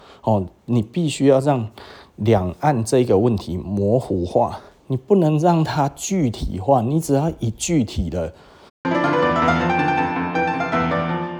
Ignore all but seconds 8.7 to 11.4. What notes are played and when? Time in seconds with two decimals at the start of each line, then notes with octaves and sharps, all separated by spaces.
8.85 F3 C4
8.91 E4
8.95 D4
9.04 D3 F4
9.13 B4
9.22 E2 D5
9.36 E5
9.42 E2
9.48 F5
9.60 F3 A5
9.69 G5
9.78 D3 A5
9.88 G5
9.97 F2 A5
10.16 F2
10.34 E3 G5
10.47 A5
10.53 C3
10.60 F5
10.72 E2 E5
10.90 E2 D5
11.09 F3